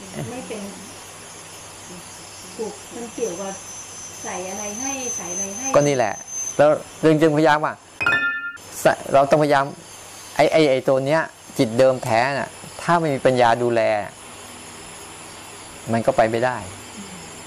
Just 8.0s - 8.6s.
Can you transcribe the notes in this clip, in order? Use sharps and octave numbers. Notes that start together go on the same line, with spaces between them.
D#7
F6
A6